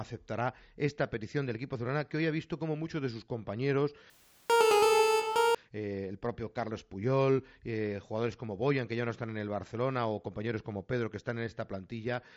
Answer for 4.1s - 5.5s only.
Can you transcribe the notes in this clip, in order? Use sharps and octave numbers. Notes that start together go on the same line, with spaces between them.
A#4
A4
G#4
A4
A#4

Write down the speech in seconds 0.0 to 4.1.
aceptará esta petición del equipo azulgrana que hoy ha visto como muchos de sus compañeros,